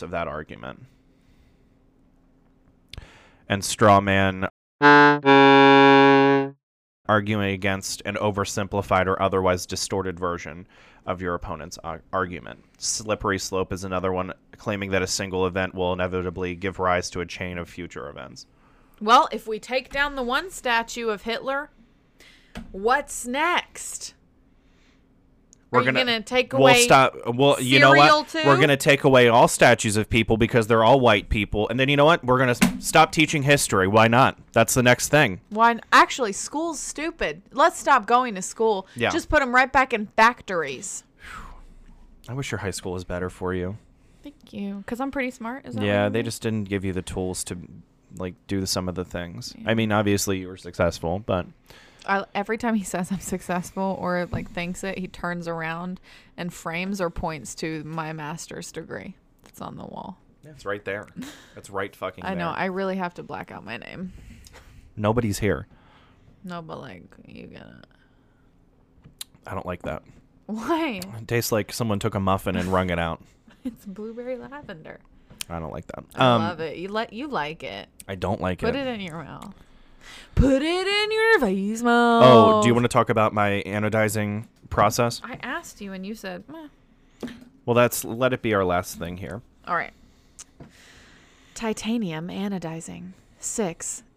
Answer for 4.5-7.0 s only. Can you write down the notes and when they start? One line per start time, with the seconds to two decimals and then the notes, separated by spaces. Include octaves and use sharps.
4.83 D3
5.25 C#3